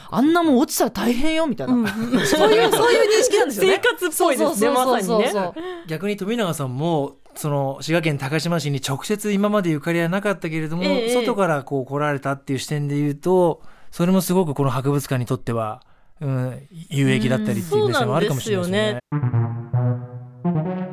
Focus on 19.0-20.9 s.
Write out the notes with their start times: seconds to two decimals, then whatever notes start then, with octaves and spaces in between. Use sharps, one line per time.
19.12 D3
19.22 B2
19.33 A#2
19.73 B2
20.45 F3
20.55 D#3
20.65 F#3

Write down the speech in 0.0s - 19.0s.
あんなもん落ちたら大変よみたいな、うん。そういう そういう認識なんですよね。生活っぽいですねそうそうまさにねそう。そう逆に富永さんもその滋賀県高島市に直接今までゆかりはなかったけれども、ええ。外からこう来られたっていう視点で言うとそれもすごくこの博物館にとっては、うん、有益だったりっていそうう目線もあるかもしなんですれないですね。